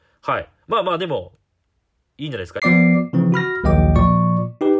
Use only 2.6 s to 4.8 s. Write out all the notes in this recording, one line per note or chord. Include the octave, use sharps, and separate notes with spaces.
F3 B3 D5 D6 C7
C#3 E3 F3 C4
F#4 B5 F6 A#6
A#1 D#2 F#3 D#5 G5 D6
A#2 F3 D5 C#6
D#4 G4 B4